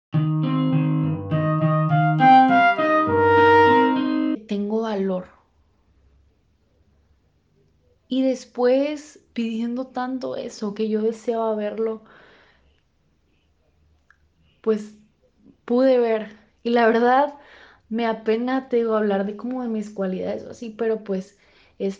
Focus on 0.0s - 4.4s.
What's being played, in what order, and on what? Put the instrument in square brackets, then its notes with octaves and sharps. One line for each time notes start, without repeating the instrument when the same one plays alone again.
[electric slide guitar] D#3
C4
D#3
G2
[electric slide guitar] D#3 [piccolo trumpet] D#5
[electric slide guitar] D#3 [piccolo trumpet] D#5
[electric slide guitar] D#3 [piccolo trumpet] F5
[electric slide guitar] C4 [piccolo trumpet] G5
[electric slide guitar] G3 [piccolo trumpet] F5
[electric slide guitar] D#4 [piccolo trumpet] D#5
[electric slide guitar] G2 [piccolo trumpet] A#4
[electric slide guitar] D#4
C4
D#4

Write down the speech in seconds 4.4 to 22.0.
tengo valor. Y después pidiendo tanto eso que yo deseaba verlo, pues pude ver. Y la verdad, me apena, te digo, hablar de como de mis cualidades o así, pero pues es